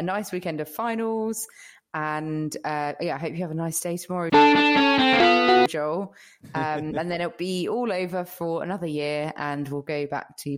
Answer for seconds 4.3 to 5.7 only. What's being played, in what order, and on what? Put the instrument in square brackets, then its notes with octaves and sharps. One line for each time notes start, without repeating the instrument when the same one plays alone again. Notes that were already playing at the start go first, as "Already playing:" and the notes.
[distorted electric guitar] D4 [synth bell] A4 A5
[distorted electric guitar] D4
C#4
C4
A#3
[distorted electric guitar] B3 [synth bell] F4 F5
[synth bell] F#4 F#5